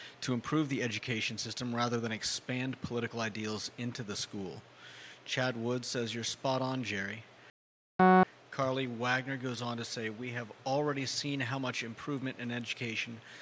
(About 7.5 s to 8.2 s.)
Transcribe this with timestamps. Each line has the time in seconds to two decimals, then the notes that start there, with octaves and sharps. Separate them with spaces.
7.99 F#3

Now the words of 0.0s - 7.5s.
to improve the education system rather than expand political ideals into the school. Chad Wood says, You're spot on, Jerry.